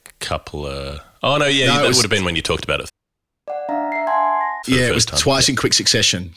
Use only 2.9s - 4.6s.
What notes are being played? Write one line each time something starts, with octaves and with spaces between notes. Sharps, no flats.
D5 F#5
D4 E5 F5 A#5
E5 C7
F#5 G#5 A5 C6 G#6
A#6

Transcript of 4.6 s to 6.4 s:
for Yeah, the it was time. twice in quick succession.